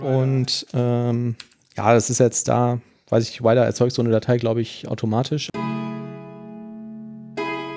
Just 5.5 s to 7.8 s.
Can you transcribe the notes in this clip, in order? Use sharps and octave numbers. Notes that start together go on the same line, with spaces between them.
C#3 F#3 A3 E4 G#4
E4 G#4